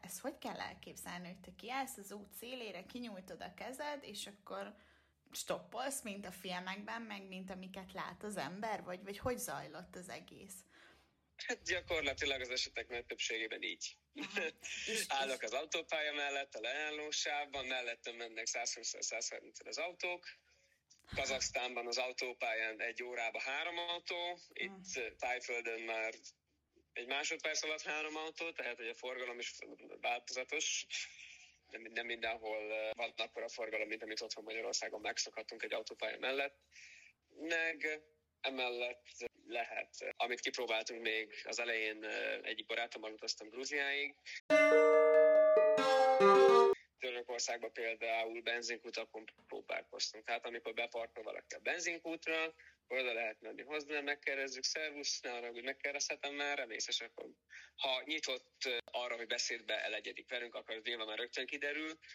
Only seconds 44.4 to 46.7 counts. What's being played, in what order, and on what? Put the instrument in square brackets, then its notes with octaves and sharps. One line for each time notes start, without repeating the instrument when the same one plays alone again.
[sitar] D4 [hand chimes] D#5
[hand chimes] A#4
D#5
D#5
D#5
A4
[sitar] C4 [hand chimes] A4
[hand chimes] G5
[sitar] G3 [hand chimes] G4
[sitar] C4
[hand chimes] A#4
[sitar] A#3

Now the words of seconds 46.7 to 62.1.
Törökországban például benzinkutakon próbálkoztunk. Tehát amikor beparkol valaki a benzinkútra, oda lehet menni hozzá, megkérdezzük, szervusz, ne arra, hogy megkérdezhetem már, remész, és akkor ha nyitott arra, hogy beszédbe elegyedik velünk, akkor az nyilván már rögtön kiderül,